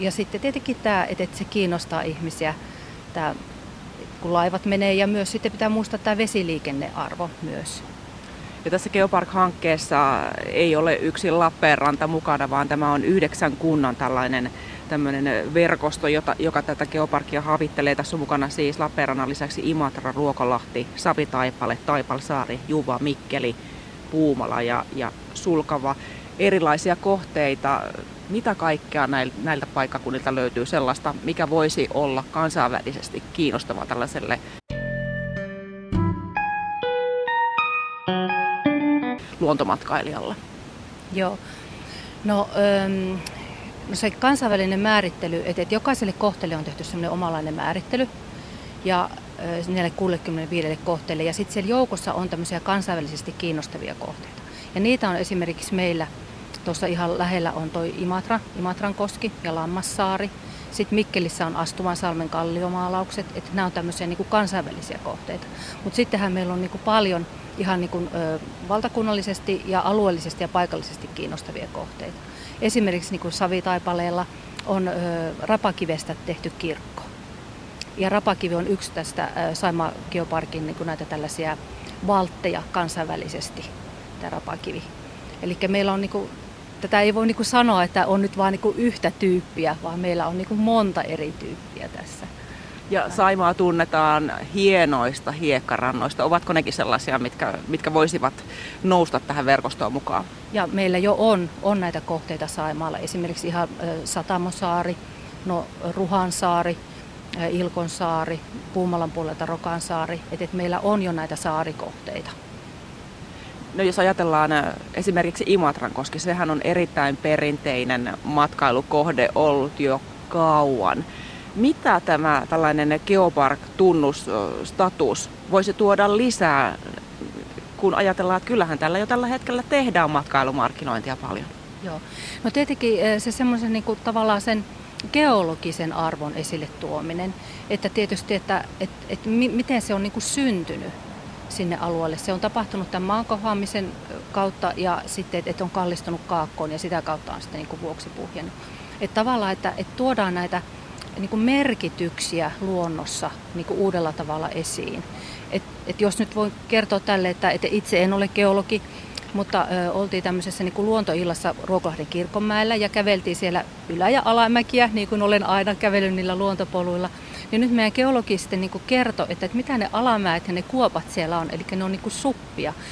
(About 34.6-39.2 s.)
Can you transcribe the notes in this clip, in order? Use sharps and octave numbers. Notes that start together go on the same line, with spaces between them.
F1 D5
G3
G2 F3 E4
G#5
B4
A#5
D#6
F#3
G#5
D4
D4
B3